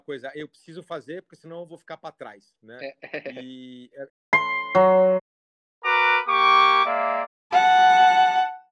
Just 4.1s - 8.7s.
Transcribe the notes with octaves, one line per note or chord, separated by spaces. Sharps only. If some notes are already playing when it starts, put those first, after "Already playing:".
C6
F#3
F#4 A#4 B4 A#5 D6
A#3 G4 C#6 D6
G#3 A#3 D5 E5 F5
F#5 A5